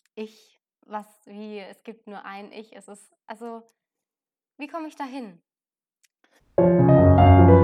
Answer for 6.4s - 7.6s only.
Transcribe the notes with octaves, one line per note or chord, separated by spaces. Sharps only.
F3 C#5
C#3
D#5
F#2
F#2 F5
F3
B4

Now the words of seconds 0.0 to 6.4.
ich, was, wie, es gibt nur ein Ich, es ist, also, wie komme ich dahin?